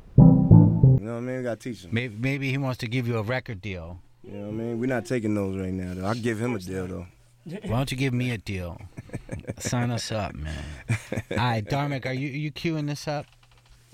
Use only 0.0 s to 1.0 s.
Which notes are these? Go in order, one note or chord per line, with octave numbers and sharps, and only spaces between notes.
C3 E3 G3 C4
A2 E3 A3 D4
C3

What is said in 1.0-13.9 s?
You know what I mean? We gotta teach him. Maybe, maybe he wants to give you a record deal. You know what I mean? We're not taking those right now, though. I'll give him a deal, though. Why don't you give me a deal? Sign us up, man. All right, Dharmic, are you are you queuing this up?